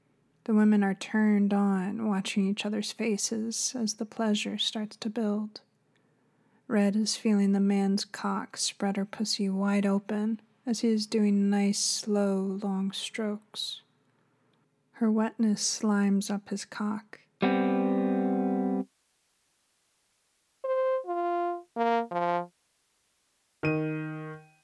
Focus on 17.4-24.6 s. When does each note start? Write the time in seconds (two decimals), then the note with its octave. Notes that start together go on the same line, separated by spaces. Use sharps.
17.42 G3 B3 C4
20.64 C5
21.06 F4
21.77 A#3
22.11 F3
23.63 D#3 D#7